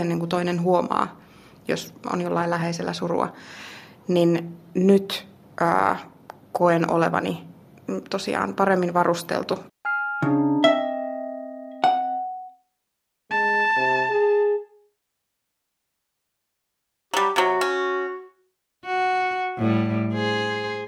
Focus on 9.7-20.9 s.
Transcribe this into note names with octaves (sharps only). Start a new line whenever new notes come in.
G#5 F6 C7
C#3 D4 D#4
C4 D#5 E5
F#5
G#3 A5
C3
G#4
F#3 G3 G4
C3 F#3 F#4
C#4
F#4
A2 G3
G#4 C5